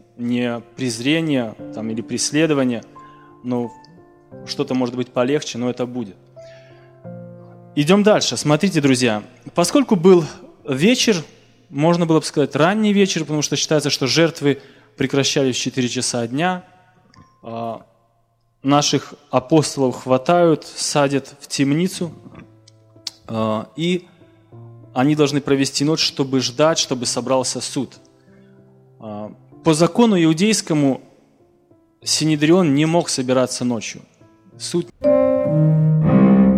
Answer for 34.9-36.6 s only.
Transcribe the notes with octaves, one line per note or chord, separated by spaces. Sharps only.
C4 D5
D#3
C2 G#3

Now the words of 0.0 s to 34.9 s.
не презрение там, или преследование, но что-то может быть полегче, но это будет. Идем дальше. Смотрите, друзья, поскольку был вечер, можно было бы сказать ранний вечер, потому что считается, что жертвы прекращались в 4 часа дня. А, наших апостолов хватают, садят в темницу, а, и они должны провести ночь, чтобы ждать, чтобы собрался суд. А, по закону иудейскому Синедрион не мог собираться ночью. Суд